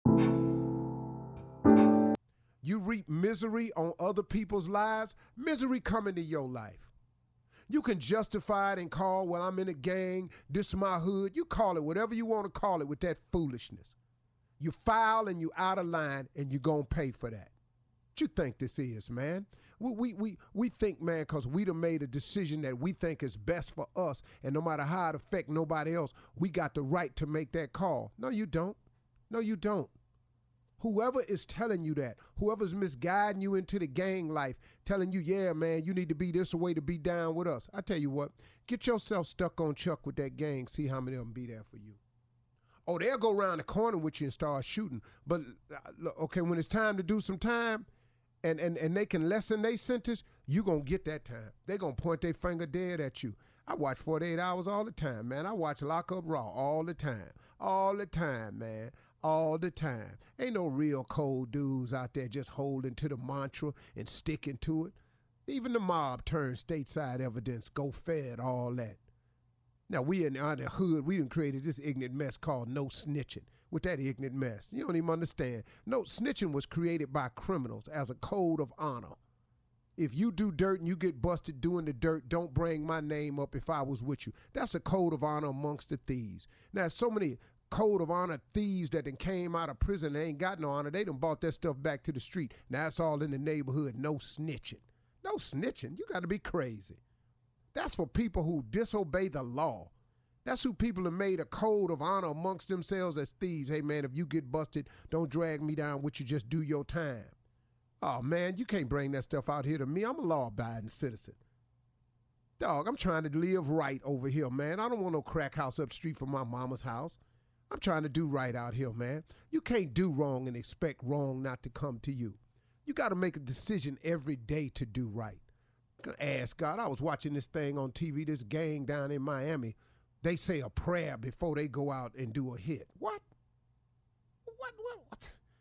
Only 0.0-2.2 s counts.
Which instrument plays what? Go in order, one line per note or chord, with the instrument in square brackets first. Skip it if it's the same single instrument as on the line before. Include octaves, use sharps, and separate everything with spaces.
[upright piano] C2 C3 E3 A3 E4
A2 A3 D4 G4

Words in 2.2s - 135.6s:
You reap misery on other people's lives, misery coming to your life. You can justify it and call, well, I'm in a gang, this is my hood. You call it whatever you want to call it with that foolishness. You foul and you out of line and you're going to pay for that. What you think this is, man? We, we, we, we think, man, because we done made a decision that we think is best for us, and no matter how it affect nobody else, we got the right to make that call. No, you don't. No, you don't. Whoever is telling you that, whoever's misguiding you into the gang life, telling you, yeah, man, you need to be this way to be down with us. I tell you what, get yourself stuck on Chuck with that gang, see how many of them be there for you. Oh, they'll go around the corner with you and start shooting. But uh, okay, when it's time to do some time, and and and they can lessen their sentence, you gonna get that time. They gonna point their finger dead at you. I watch 48 hours all the time, man. I watch Lock Up Raw all the time, all the time, man, all the time. Ain't no real cold dudes out there just holding to the mantra and sticking to it. Even the mob turns stateside evidence, go fed, all that. Now we in the hood, we done created this ignorant mess called no snitching. With that ignorant mess, you don't even understand. No snitching was created by criminals as a code of honor. If you do dirt and you get busted doing the dirt, don't bring my name up if I was with you. That's a code of honor amongst the thieves. Now, so many code of honor thieves that then came out of prison and ain't got no honor, they done bought that stuff back to the street. Now it's all in the neighborhood. No snitching. No snitching. You got to be crazy. That's for people who disobey the law. That's who people have made a code of honor amongst themselves as thieves. Hey, man, if you get busted, don't drag me down with you, just do your time. Oh, man, you can't bring that stuff out here to me. I'm a law abiding citizen. Dog, I'm trying to live right over here, man. I don't want no crack house up street from my mama's house. I'm trying to do right out here, man. You can't do wrong and expect wrong not to come to you. You got to make a decision every day to do right ask God. I was watching this thing on TV, this gang down in Miami. They say a prayer before they go out and do a hit. What? What? What? what?